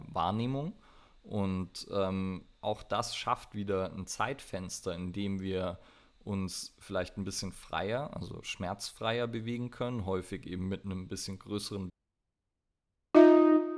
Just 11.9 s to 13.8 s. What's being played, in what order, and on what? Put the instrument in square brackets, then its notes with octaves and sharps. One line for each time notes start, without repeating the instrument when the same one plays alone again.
[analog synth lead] D#4 [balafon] F4 E5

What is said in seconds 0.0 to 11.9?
Wahrnehmung. Und ähm, auch das schafft wieder ein Zeitfenster, in dem wir uns vielleicht ein bisschen freier, also schmerzfreier bewegen können, häufig eben mit einem bisschen größeren